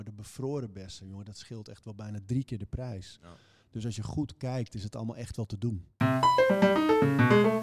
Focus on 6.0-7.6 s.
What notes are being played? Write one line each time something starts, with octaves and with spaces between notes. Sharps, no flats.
C3
B5
C5
G3
G3
D#4
A4
C#3
B2
G#3
A3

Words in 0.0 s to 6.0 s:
de bevroren bessen, jongen, dat scheelt echt wel bijna drie keer de prijs. Ja. Dus als je goed kijkt, is het allemaal echt wel te doen.